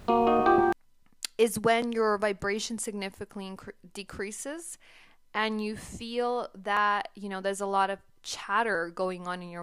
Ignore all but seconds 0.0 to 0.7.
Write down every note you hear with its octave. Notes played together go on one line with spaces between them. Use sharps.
A#3 F#4
D#4 F#4
F4 G4